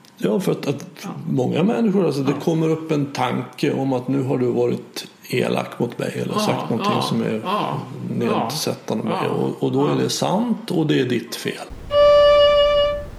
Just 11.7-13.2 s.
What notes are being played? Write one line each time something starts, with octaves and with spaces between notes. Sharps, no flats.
D5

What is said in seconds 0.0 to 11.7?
Ja, för att, att många människor, alltså det kommer upp en tanke om att nu har du varit elak mot mig eller Ja, sagt någonting ja, som är ja, nedsättande mig. ja, och, och då är ja. det sant och det är ditt fel.